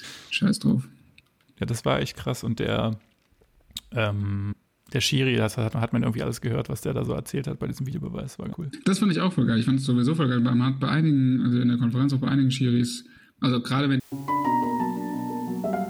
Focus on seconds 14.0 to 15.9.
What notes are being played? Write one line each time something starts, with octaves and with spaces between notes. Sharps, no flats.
C#3
D4 B5
B2 A#5
A#3 A#5
F#3 A5
D4
B2
A#3
F#3
G3 E5
F5